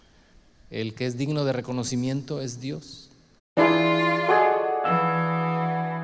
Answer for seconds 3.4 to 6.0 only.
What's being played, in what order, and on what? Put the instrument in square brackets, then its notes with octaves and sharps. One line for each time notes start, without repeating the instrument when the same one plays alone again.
[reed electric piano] E3 E4 G#4 [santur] D4 [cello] F4
[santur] F#4 G#4 [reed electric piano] A4 D5 D#5
[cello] E3 [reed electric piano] F5 E6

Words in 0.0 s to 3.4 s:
El que es digno de reconocimiento es Dios.